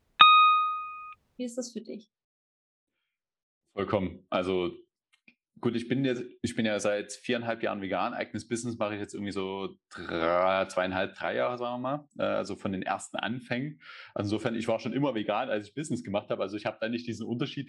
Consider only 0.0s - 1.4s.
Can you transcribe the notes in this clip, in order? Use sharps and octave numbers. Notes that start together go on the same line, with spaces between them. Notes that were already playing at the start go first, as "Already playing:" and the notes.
D#6